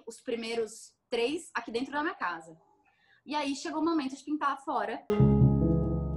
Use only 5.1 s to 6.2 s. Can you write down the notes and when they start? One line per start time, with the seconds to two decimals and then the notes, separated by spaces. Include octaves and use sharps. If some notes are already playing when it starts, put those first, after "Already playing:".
Already playing: G#3 G#4
5.19 C#2
5.41 C#2
5.61 E3
5.83 E3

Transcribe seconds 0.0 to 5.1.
os primeiros três aqui dentro da minha casa. E aí chegou o momento de pintar fora,